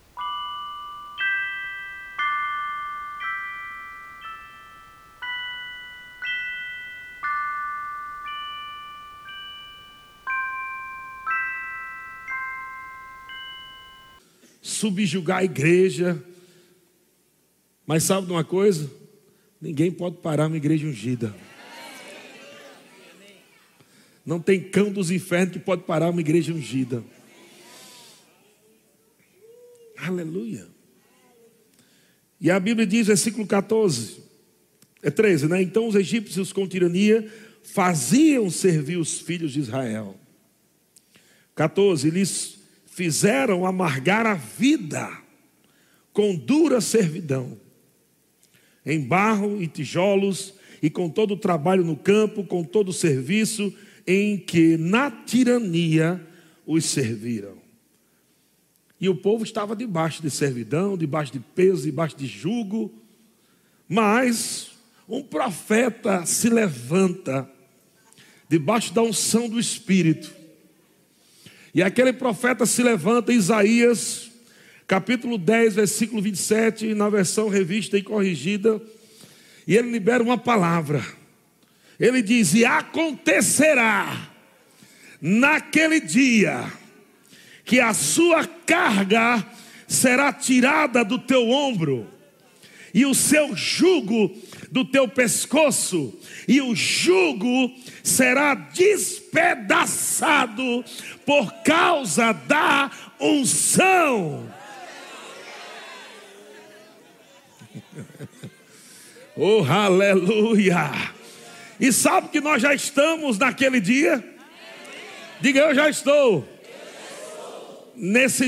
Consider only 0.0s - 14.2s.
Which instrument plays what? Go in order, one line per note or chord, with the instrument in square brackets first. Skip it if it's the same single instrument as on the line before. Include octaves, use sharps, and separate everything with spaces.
[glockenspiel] B5 D6 F#6 C7 F#7
G6 B6 E7 G7
D6 F#6 A6 C7 G7
E6 G6 B6 D7 G7
E6 A6 E7 G7
B5 F#6 B6 F#7
F#6 B6 E7 G7
D6 F#6 A6 C7
D6 A6 D7 F#7
G6 D7 F#7
C6 G6 D7
E6 G6 B6 E7
C6 G6 C7
G6 C7 F#7